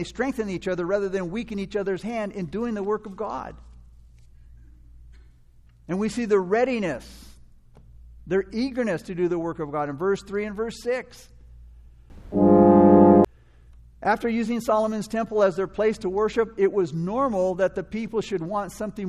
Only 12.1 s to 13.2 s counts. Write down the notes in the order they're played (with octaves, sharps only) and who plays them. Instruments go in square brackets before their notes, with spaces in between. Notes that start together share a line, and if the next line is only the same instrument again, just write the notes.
[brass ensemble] G2 F3 G#3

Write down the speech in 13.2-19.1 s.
After using Solomon's temple as their place to worship, it was normal that the people should want something